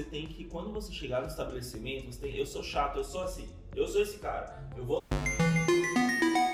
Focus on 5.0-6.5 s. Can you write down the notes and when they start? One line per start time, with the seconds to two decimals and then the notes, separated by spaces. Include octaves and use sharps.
5.11 G1
5.26 C7
5.39 E3
5.55 C7
5.68 F4
5.84 B6
5.96 B3
6.09 A#6
6.22 E4
6.35 F#5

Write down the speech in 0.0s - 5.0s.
tem que, quando você chegar no estabelecimento, você tem, eu sou chato, eu sou assim, eu sou esse cara. Eu vou